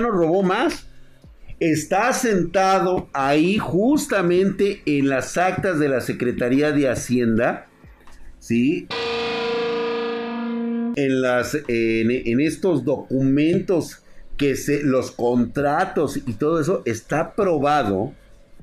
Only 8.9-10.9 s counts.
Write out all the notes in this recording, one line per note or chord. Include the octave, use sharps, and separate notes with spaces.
A#3 B4